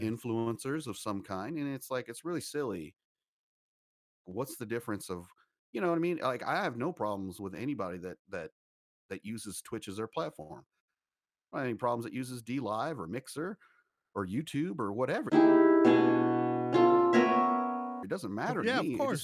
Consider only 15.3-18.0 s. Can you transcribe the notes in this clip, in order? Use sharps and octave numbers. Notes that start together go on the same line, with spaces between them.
D#4 E4 G4 G#4
B2 D4 F#4 G#5
C#4 F4 A4
B3 A#4 C#5 E5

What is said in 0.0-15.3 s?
influencers of some kind. And it's like it's really silly. What's the difference of you know what I mean? Like I have no problems with anybody that that that uses Twitch as their platform. I any problems that uses DLive or Mixer or YouTube or whatever.